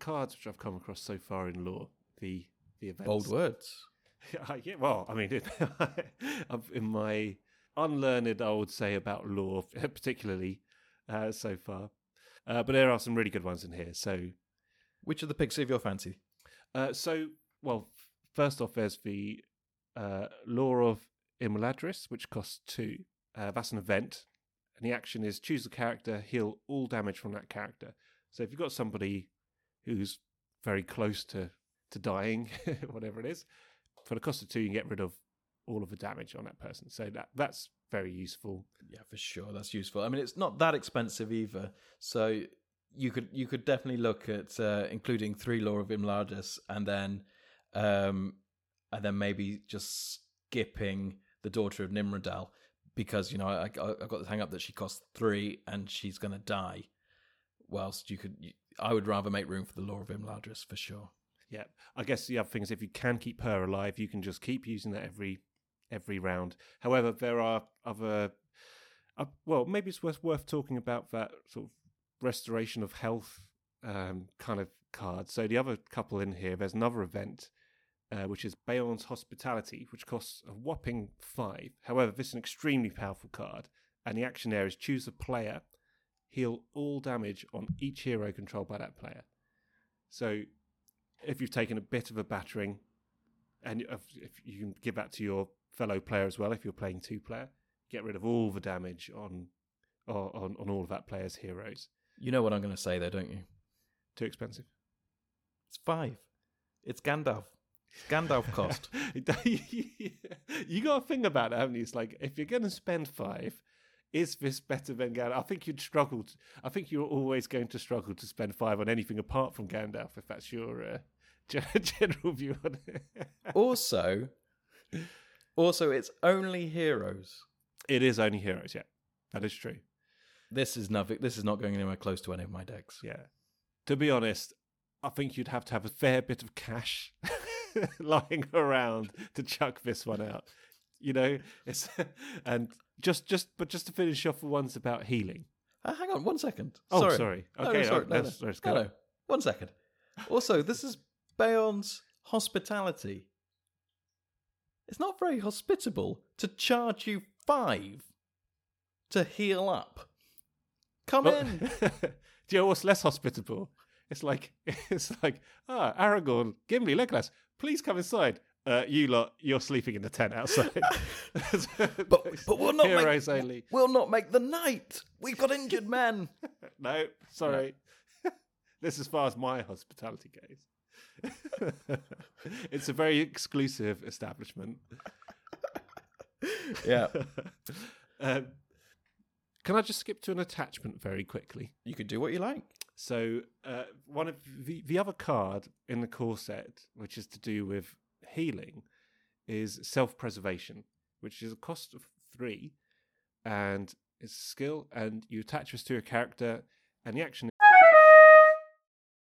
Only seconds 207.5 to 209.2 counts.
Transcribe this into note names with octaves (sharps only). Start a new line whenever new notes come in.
G#5
F#5
E5
D#5